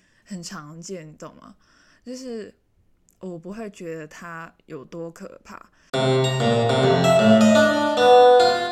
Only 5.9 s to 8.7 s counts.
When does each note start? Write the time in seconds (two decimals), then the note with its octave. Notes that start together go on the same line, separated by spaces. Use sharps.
5.94 C3
6.24 A#5
6.40 A#2
6.70 C3
6.84 F2
7.04 E5
7.19 A2
7.41 D#5
7.55 D4
7.97 B3
8.40 F4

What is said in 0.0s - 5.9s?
很常见，你懂吗？就是我不会觉得它有多可怕，